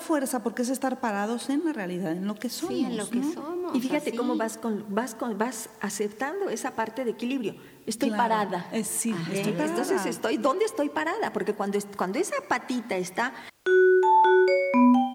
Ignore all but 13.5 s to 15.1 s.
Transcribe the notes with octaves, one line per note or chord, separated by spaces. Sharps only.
F#4
A5
F#4
C#5
B3
G5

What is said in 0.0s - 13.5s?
fuerza, porque es estar parados en la realidad, en lo que somos. en lo que somos. Y fíjate cómo vas, con, vas, con, vas aceptando esa parte de equilibrio. Estoy parada. sí, Entonces estoy, ¿dónde estoy parada? Porque cuando, cuando esa patita está,